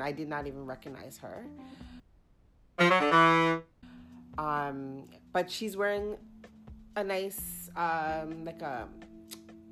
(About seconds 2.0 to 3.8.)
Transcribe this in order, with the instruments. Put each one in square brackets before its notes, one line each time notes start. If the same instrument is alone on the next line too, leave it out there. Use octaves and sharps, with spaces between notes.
[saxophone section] F3
F#3
D3
E3